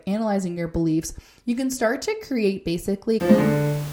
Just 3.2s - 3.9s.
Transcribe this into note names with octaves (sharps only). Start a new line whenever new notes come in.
F3
G#3
D3